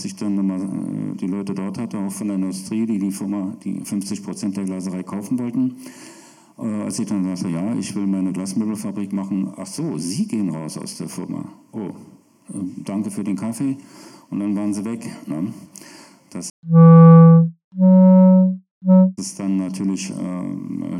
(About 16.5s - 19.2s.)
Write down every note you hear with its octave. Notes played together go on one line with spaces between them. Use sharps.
E3
F#3
F#3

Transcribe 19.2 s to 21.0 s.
ist dann natürlich äh,